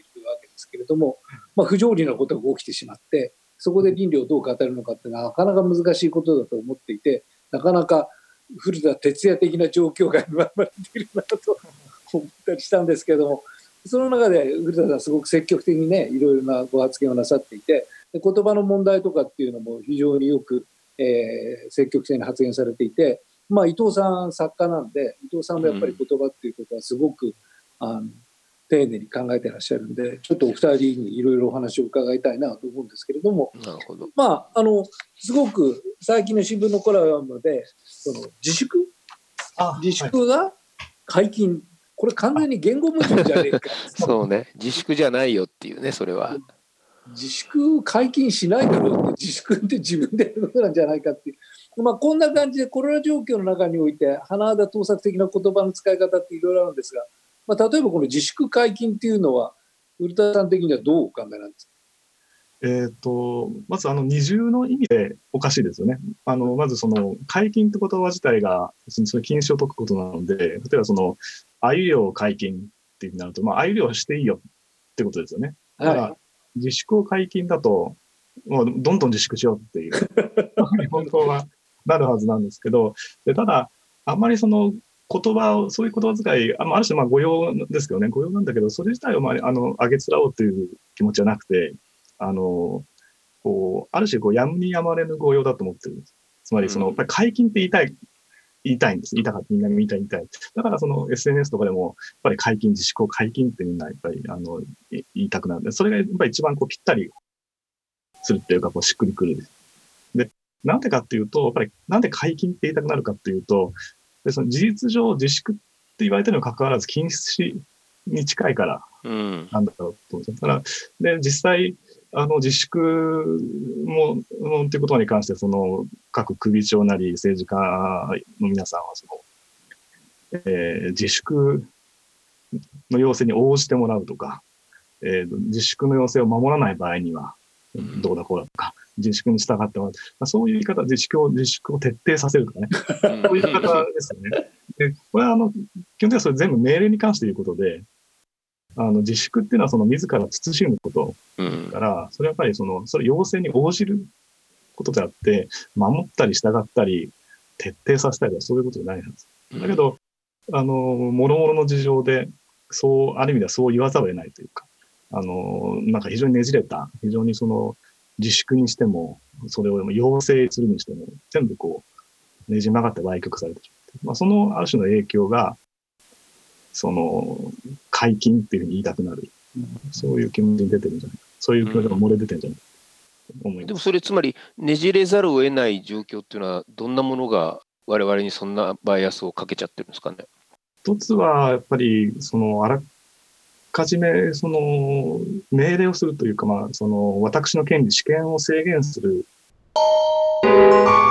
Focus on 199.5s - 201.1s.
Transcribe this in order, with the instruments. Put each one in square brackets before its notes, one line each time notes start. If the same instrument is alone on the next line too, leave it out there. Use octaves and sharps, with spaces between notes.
[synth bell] D#5 A5 A#5
[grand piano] G#3 B3 B4 [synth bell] G4
[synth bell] C6
[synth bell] A5 [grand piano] C#6 D6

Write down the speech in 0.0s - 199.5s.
わけですけれども、まあ、不条理なことが起きてしまってそこで倫理をどう語るのかってなかなか難しいことだと思っていてなかなか古田哲也的な状況が生まれているなと思ったりしたんですけどもその中で古田さんすごく積極的にねいろいろなご発言をなさっていて言葉の問題とかっていうのも非常によく、えー積極的に発言されていて、まあ、伊藤さん作家なんで伊藤さんもやっぱり言葉っていうことはすごく、あの丁寧に考えてらっしゃるんでちょっとお二人にいろいろお話を伺いたいなと思うんですけれども、なるほど。まあ、あのすごく最近の新聞のコラムでその自粛？あ自粛が解禁、これ完全に言語矛盾じゃねえか。そうね。自粛じゃないよっていうねそれは。自粛解禁しないだろうって自粛って自分でやることなんじゃないかっていう、まあ、こんな感じでコロナ状況の中において甚だ盗作的な言葉の使い方っていろいろあるんですが、まあ、例えばこの自粛解禁っていうのは古田さん的にはどうお考えなんですか？えっ、と、まずあの二重の意味でおかしいですよね。あの、まずその解禁って言葉自体が、その禁止を解くことなので、例えばその、あゆ漁解禁ってなると、まあ、あゆ漁していいよってことですよね。だから、は自粛を解禁だと、もうどんどん自粛しようっていう、本当はなるはずなんですけど、でただ、あんまりその言葉を、そういう言葉遣い、あまあある種まあ誤用ですけどね、誤用なんだけど、それ自体をまあ、あの、上げつらおうという気持ちじゃなくて、あの、こう、ある種こう、やむにやまれぬ誤用だと思ってるんです。つまりその、うんやっぱり解禁って言いたい、言いたいんです。言いたかった、みんな言いたい、言いたい。だからその SNS とかでも、やっぱり解禁、自粛を解禁ってみんなやっぱり、あの、い言いたくなるんで、それがやっぱり一番こうぴったり するっていうか、こうしっくりくる。で、なんでかっていうと、やっぱりなんで解禁って言いたくなるかっていうと、でその事実上自粛って言われてるにもかかわらず禁止に近いからうんなんだろうと思うんですよ。だから、で、実際、あの、自粛も、のっていうことに関して、その、各首長なり政治家の皆さんは、その、えー自粛の要請に応じてもらうとか、えー自粛の要請を守らない場合には、うんどうだこうだとか、自粛に従ってもらう。まあ、そういう言い方、自粛を、自粛を徹底させるとかね。そういう言い方ですよね。で、これはあの、基本的にはそれ全部命令に関して言うことで、あの、自粛っていうのはその自ら慎むことから、それはやっぱりその、それ要請に応じることであって、守ったり従ったり、徹底させたりとかそういうことじゃないはず。だけど、あの、もろもろの事情で、そう、ある意味ではそう言わざるを得ないというか、あの、なんか非常にねじれた、非常にその、自粛にしても、それを要請するにしても、全部こう、ねじ曲がって歪曲されてしまって、まあ、そのある種の影響が、その、解禁っていうふうに言いたくなる、そういう気持ちに出てるんじゃないか。そういう気持ちが漏れ出てるんじゃないか。でもそれつまりねじれざるを得ない状況っていうのはどんなものが我々にそんなバイアスをかけちゃってるんですかね？一つは、やっぱり、その、あらかじめ、その、命令をするというか、まあ、その、私の権利、試験を制限する、